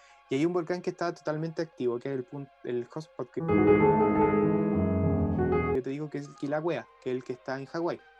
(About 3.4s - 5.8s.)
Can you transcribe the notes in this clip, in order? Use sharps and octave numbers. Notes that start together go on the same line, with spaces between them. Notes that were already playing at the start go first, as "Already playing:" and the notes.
Already playing: E3
G#2 G#4
F#4
G#3 G#4
G#1 A3 A4
G#3 G#4
G#1 A4
G#3 G#4
E3
F#2
E1
E1 F#4
G#4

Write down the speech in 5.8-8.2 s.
yo te digo, que es el Kilauea, que es el que está en Hawái,